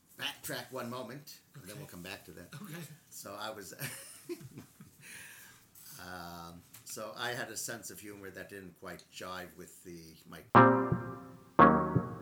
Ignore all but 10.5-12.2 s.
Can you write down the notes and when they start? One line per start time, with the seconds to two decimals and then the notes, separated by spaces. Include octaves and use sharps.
10.55 A#2 G3 C4
11.59 D#2 D#3 F#3 A#3 C#4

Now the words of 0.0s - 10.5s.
backtrack one moment, and then we'll come back to that. Okay. So I was, um, so I had a sense of humor that didn't quite jive with the my